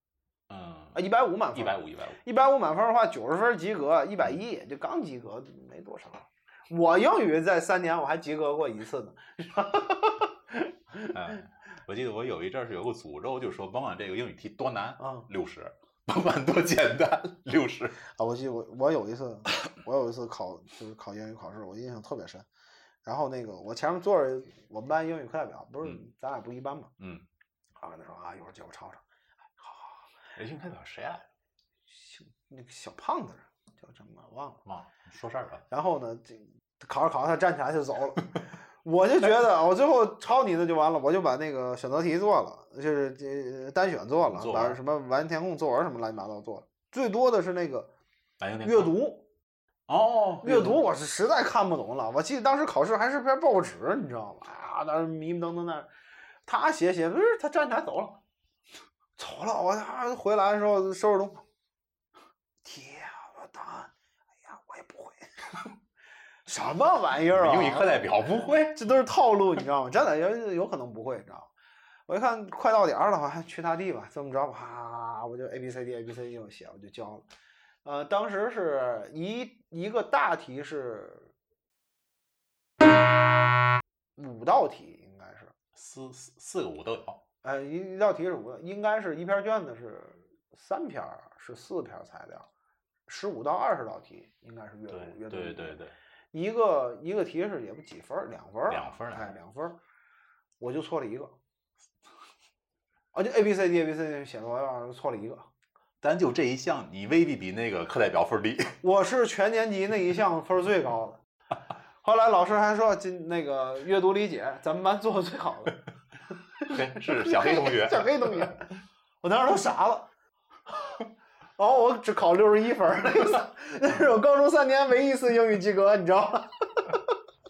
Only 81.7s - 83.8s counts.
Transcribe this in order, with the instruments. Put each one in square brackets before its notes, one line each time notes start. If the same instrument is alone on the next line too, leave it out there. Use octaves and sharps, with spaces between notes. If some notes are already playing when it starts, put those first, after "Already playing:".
[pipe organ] B2 [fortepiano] D#4